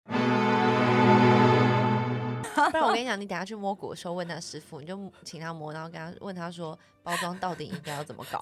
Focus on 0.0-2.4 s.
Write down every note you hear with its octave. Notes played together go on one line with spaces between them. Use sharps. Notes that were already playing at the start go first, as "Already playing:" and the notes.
G#2 B2 G#3 A4